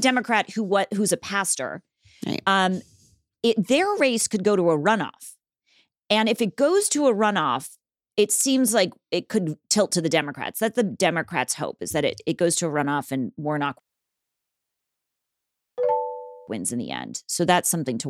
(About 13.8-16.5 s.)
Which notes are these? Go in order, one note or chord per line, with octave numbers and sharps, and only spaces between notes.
B4
D5
A5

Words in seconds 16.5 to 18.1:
wins in the end. So that's something to